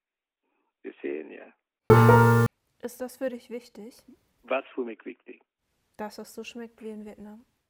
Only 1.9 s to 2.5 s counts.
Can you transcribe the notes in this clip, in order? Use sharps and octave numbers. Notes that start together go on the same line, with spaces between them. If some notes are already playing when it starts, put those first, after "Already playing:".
Already playing: A#2 A4
A#4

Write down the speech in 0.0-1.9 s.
Wir sehen ja.